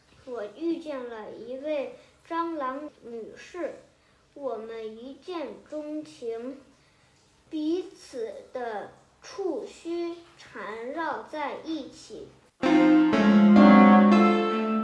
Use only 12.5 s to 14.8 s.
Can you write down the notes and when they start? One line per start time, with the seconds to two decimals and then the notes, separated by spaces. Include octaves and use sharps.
12.63 F3 C4 D#4 F4
13.13 G#3 A3 C#4
13.56 F#3 C4 D4 F5
14.12 F4 A4 E6
14.51 A3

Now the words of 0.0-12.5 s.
我遇见了一位蟑螂女士，我们一见钟情，彼此的触须缠绕在一起。